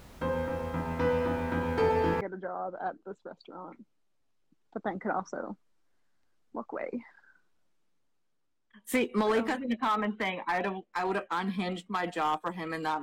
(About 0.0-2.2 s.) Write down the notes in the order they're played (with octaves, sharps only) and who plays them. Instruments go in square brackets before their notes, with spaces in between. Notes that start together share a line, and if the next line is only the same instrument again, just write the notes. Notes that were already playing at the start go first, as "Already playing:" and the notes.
[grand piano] E2 C5
E2
E2
E2 B4
E2
E2
E2 A4
E3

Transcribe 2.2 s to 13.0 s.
get a job at this restaurant. But then could also look away. See, Malika's in the comments saying I would have I would have unhinged my jaw for him in that